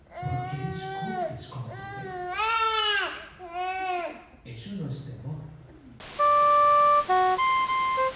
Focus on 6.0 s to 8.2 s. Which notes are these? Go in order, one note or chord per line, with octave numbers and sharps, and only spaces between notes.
D5
F#4
C6
C6
C5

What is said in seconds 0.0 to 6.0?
qué discutes con Eso no es temor.